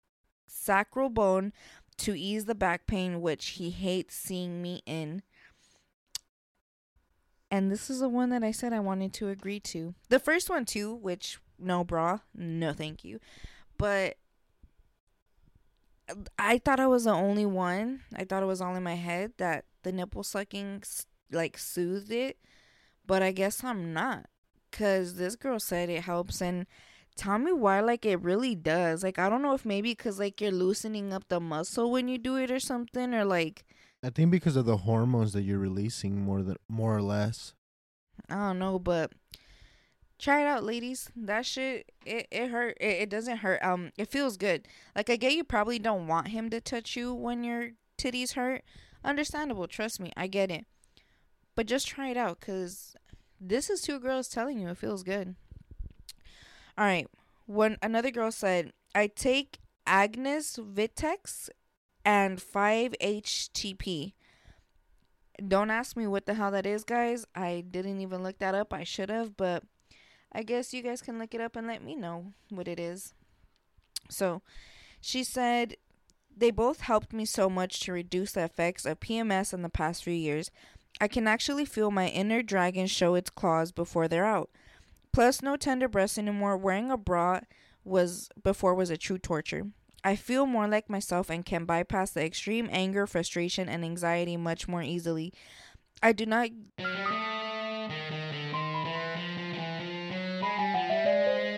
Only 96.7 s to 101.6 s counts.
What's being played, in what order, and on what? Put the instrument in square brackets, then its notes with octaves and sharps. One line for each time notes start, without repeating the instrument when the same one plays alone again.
[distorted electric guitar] F#3
[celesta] F6
[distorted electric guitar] G3
[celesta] D#6
[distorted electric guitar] A3
D#3
D#3
D3
[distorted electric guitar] D#3 [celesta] C6
[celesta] B5
[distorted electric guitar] E3
[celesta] C6
[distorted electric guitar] F3
F3
F3
E3
F3
F#3
[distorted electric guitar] G#3 [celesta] B5
[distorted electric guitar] G3 [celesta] G#5
[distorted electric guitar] F3 [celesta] F#5
[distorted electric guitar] G3 [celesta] E5
[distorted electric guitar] G#3 [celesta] D5
[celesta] C5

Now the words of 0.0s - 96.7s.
sacral bone to ease the back pain, which he hates seeing me in. And this is the one that I said I wanted to agree to. The first one too, which no bra, no thank you. But I thought I was the only one. I thought it was all in my head that the nipple sucking like soothed it, but I guess I'm not. Cause this girl said it helps and tell me why like it really does. Like I don't know if maybe cuz like you're loosening up the muscle when you do it or something or like I think because of the hormones that you're releasing more than more or less. I don't know, but try it out, ladies. That shit, it, it hurt. It, it doesn't hurt. Um, it feels good. Like I get you probably don't want him to touch you when your titties hurt. Understandable. Trust me, I get it. But just try it out, cause this is two girls telling you it feels good. All right. When another girl said, "I take Agnus Vitex and 5-HTP." Don't ask me what the hell that is, guys. I didn't even look that up. I should have, but I guess you guys can look it up and let me know what it is. So, she said they both helped me so much to reduce the effects of PMS in the past few years. I can actually feel my inner dragon show its claws before they're out. Plus, no tender breasts anymore. Wearing a bra was before was a true torture. I feel more like myself and can bypass the extreme anger, frustration, and anxiety much more easily. I do not